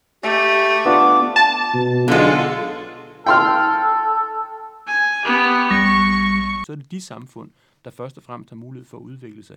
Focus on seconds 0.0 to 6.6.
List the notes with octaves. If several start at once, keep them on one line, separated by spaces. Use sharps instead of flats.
A3 G4
B3 D4 F4 D6
A5
B2
B1 D3 G#3 F4 F#4 A4
A4 G5 C6 F6
G#5
B3 G4
A#1 G3 C#6 A#6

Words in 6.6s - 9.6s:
Så er det de samfund, der først og fremmest har mulighed for at udvikle sig.